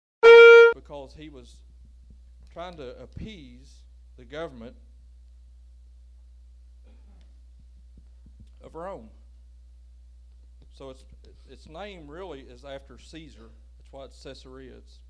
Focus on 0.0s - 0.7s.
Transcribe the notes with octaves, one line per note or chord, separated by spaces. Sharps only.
A#4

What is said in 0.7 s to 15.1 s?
because he was trying to appease the government of Rome. So its its name really is after Caesar. That's why it's Caesarea. It's